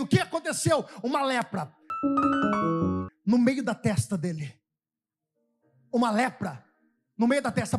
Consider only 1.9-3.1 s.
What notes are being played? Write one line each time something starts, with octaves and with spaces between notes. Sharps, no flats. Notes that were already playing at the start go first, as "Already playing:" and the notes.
Already playing: E6
C#4
D#6
C#4 E6
F#6
G#3 E6
C#6
E3
F#2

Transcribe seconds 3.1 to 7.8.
no meio da testa dele. Uma lepra no meio da testa.